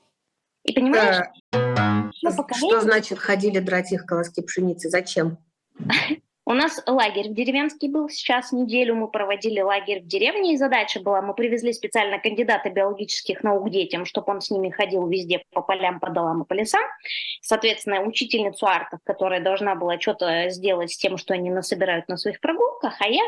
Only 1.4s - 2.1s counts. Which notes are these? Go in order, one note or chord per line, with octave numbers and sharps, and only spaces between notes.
B2 B3
G#2 G#3